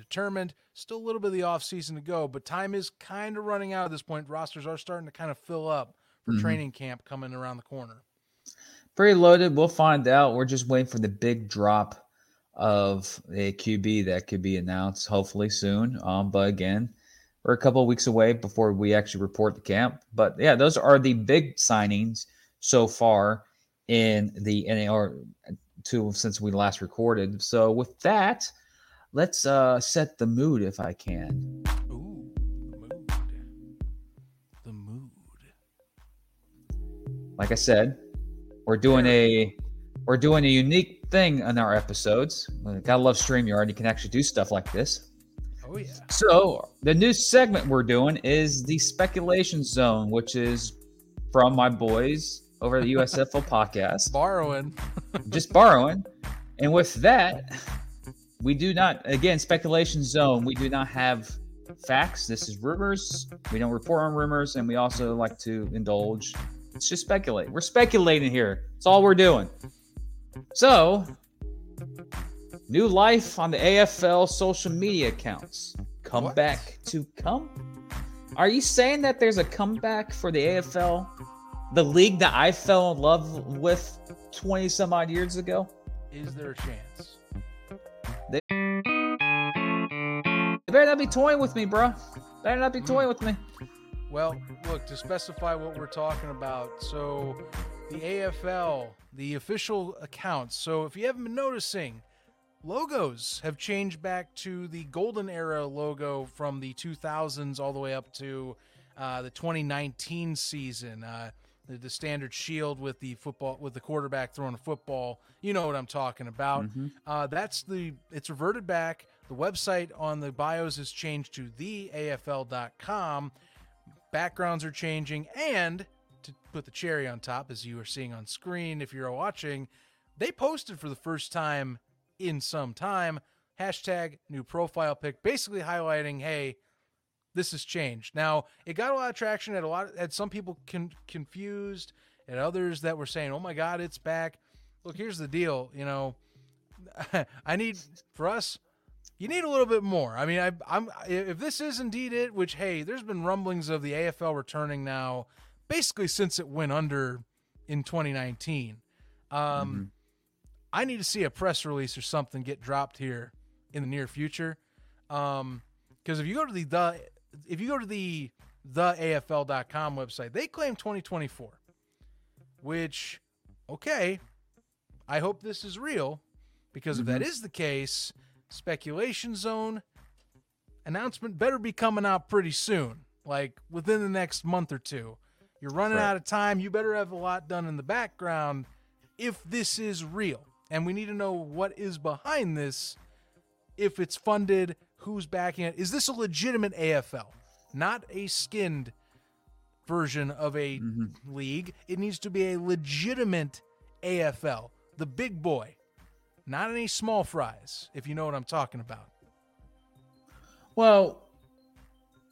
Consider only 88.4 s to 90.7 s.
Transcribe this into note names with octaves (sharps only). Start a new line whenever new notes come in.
G3
B3 D#4
D3 G#5
F3 A3 C#4
D3
F3 A3 C#4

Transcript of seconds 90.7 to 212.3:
better not be toying with me, bro. Better not be toying with me. Well, look, to specify what we're talking about, so the AFL, the official accounts. So if you haven't been noticing, logos have changed back to the golden era logo from the 2000s all the way up to uh, the 2019 season. Uh, the, the standard shield with the football with the quarterback throwing a football. You know what I'm talking about. Uh, that's the it's reverted back. The website on the bios has changed to theafl.com backgrounds are changing and to put the cherry on top as you are seeing on screen if you're watching they posted for the first time in some time hashtag new profile pic basically highlighting hey this has changed now it got a lot of traction at a lot had some people con- confused and others that were saying oh my god it's back look here's the deal you know i need for us you need a little bit more. I mean, I, I'm if this is indeed it, which hey, there's been rumblings of the AFL returning now, basically since it went under in 2019. Um, I need to see a press release or something get dropped here in the near future. Um, because if you go to the the if you go to the theafl.com website, they claim 2024, which okay, I hope this is real because if that is the case, speculation zone announcement better be coming out pretty soon, like within the next month or two. You're running Right. out of time. You better have a lot done in the background if this is real. And we need to know what is behind this, if it's funded, who's backing it. Is this a legitimate AFL? Not a skinned version of a mm-hmm. league. It needs to be a legitimate AFL, the big boy, not any small fries, if you know what I'm talking about. Well,